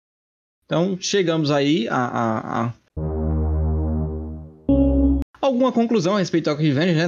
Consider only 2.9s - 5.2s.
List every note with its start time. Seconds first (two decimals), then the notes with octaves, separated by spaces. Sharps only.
2.97 D#2
4.69 C2 C#4